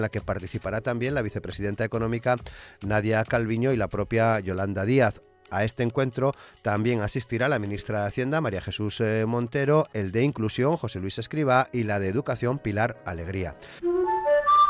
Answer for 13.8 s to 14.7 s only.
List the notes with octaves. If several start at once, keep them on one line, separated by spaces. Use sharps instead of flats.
F4
F#4
A5
D5
D6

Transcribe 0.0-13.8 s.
la que participará también la vicepresidenta económica Nadia Calviño y la propia Yolanda Díaz. A este encuentro también asistirá la ministra de Hacienda, María Jesús eh, Montero, el de Inclusión, José Luis Escriba, y la de Educación, Pilar Alegría.